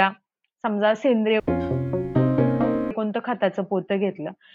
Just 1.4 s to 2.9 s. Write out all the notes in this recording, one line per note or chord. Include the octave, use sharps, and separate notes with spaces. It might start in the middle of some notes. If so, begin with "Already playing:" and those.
F2 C#4 F4
C3
F#3
C3 C4 D#4
C3 A#3 C#4
A#3 C4 D#4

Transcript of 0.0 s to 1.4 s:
ला. समजा सेंद्रिय